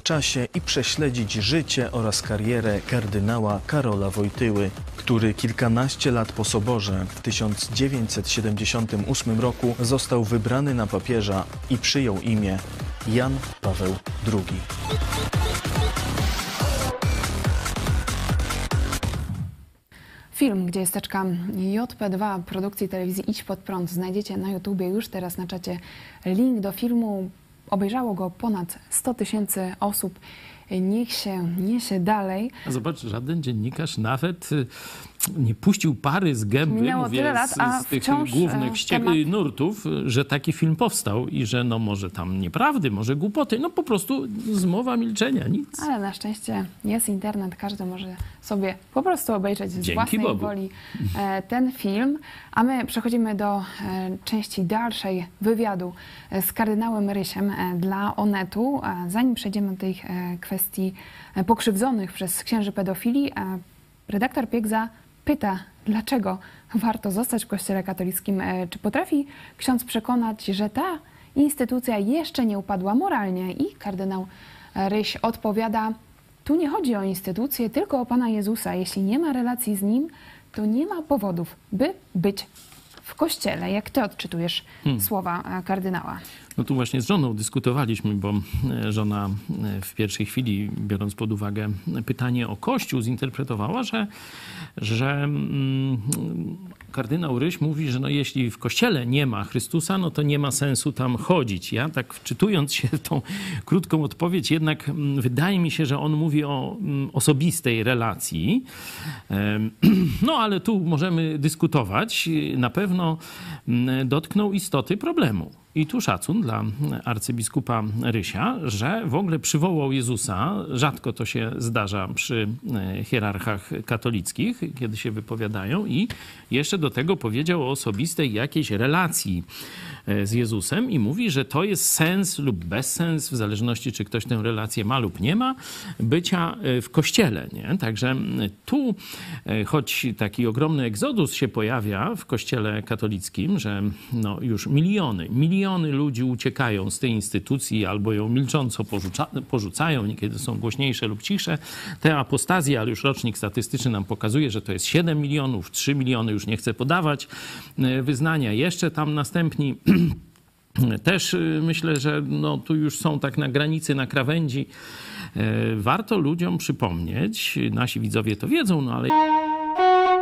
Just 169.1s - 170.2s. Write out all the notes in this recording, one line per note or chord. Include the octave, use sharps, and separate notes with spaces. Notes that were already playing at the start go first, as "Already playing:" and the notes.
Already playing: D#4
F#4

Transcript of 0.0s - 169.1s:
czasie i prześledzić życie oraz karierę kardynała Karola Wojtyły, który kilkanaście lat po soborze w 1978 roku został wybrany na papieża i przyjął imię Jan Paweł II. Film, gdzie jest teczka JP2 produkcji telewizji Idź Pod Prąd znajdziecie na YouTubie już teraz na czacie link do filmu. Obejrzało go ponad 100 tysięcy osób. Niech się niesie dalej. A zobacz, żaden dziennikarz nawet y, nie puścił pary z gęby, Minęło mówię, tyle lat, z, z tych głównych e, temat- nurtów, że taki film powstał i że no może tam nieprawdy, może głupoty, no po prostu zmowa milczenia, nic. Ale na szczęście jest internet, każdy może sobie po prostu obejrzeć z Dzięki własnej Bogu. woli e, ten film. A my przechodzimy do e, części dalszej wywiadu z kardynałem Rysiem dla Onetu. Zanim przejdziemy do e, kwestii pokrzywdzonych przez księży pedofili, redaktor Piegza pyta, dlaczego warto zostać w Kościele katolickim. E, Czy potrafi ksiądz przekonać, że ta instytucja jeszcze nie upadła moralnie? I kardynał Ryś odpowiada, tu nie chodzi o instytucję, tylko o Pana Jezusa. Jeśli nie ma relacji z Nim, to nie ma powodów, by być w Kościele. Jak Ty odczytujesz słowa e, kardynała? No tu właśnie z żoną dyskutowaliśmy, bo e, żona e, w pierwszej chwili, biorąc pod uwagę pytanie o Kościół, zinterpretowała, że, że mm, kardynał Ryś mówi, że no jeśli w Kościele nie ma Chrystusa, no to nie ma sensu tam chodzić. Ja tak wczytując się w tą krótką odpowiedź, jednak mm, wydaje mi się, że on mówi o mm, osobistej relacji. No ale tu możemy dyskutować. Na pewno mm, dotknął istoty problemu. I tu szacun dla arcybiskupa Rysia, że w ogóle przywołał Jezusa. Rzadko to się zdarza przy e, hierarchach katolickich, kiedy się wypowiadają, i jeszcze do tego powiedział o osobistej jakiejś relacji z Jezusem i mówi, że to jest sens lub bezsens, w zależności czy ktoś tę relację ma lub nie ma, bycia e, w kościele. Nie? Także tu, e, choć taki ogromny egzodus się pojawia w kościele katolickim, że no już miliony, miliony ludzi uciekają z tej instytucji albo ją milcząco porzuca, porzucają, niekiedy są głośniejsze lub cichsze. Te apostazje, ale już rocznik statystyczny nam pokazuje, że to jest 7 milionów, 3 miliony, już nie chcę podawać e, wyznania. Jeszcze tam następni też y, myślę, że no, tu już są tak na granicy, na krawędzi. E, Warto ludziom przypomnieć, nasi widzowie to wiedzą, no ale